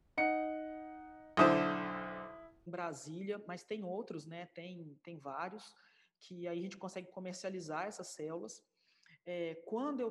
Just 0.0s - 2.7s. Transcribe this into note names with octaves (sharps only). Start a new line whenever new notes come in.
D#4 F#5 C#7
B1 D3 E4 C5 D#6